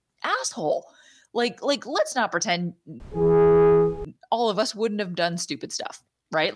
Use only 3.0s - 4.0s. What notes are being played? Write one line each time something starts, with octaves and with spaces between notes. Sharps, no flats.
E3 G#4